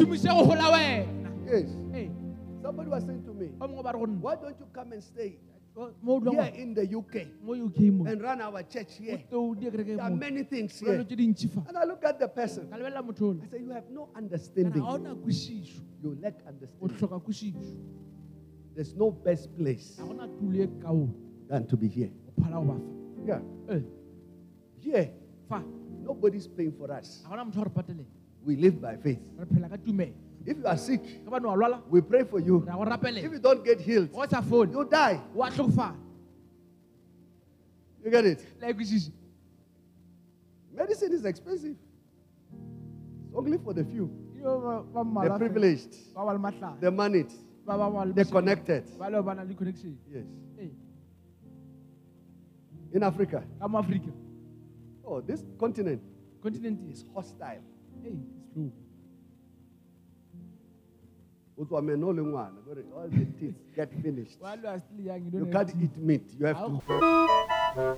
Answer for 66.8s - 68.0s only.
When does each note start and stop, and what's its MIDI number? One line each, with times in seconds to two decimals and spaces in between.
66.88 66.96 37
66.88 66.96 50
66.88 66.96 61
66.88 66.96 66
66.88 66.96 70
66.88 66.96 83
67.01 67.25 64
67.01 67.25 87
67.27 67.40 57
67.27 67.40 74
67.27 67.40 75
67.27 67.40 83
67.49 67.68 76
67.49 67.68 77
67.49 67.68 81
67.49 67.68 83
67.75 67.90 48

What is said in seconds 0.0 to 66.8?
šomiše go gola wena Yes. Somebody was saying to me, o mongwe ba re go nna Why don't you come and stay mo o dulang here in the UK and run our church here? There are many things here. dilo tše dintši fa And I look at the person. ka lebelela motho ole I say, You have no understanding. You lack understanding. There's no best place ga gona tulo kao than to be here. go phala go bafa Yeah. Eh. Here, nobody's paying for us. ga gona motho wa re pateleng We live by faith. Re phela ka tumelo If you are sick, ka bane wa lwala we pray for you. re a go If you don't get healed, o sa fone you die. You get it? Medicine is expensive. It's only for the few, Yo, ba- ba the privileged, ba ba le matlhale the moneyed, the connected. ba le ba na le connection Yes. In Africa, ka mo aforika oh, this continent continent is hostile. ee slow O tswa meno le ngwana, gore All the teeth get finished. while you are still young you You don't can't have eat meat. You have to.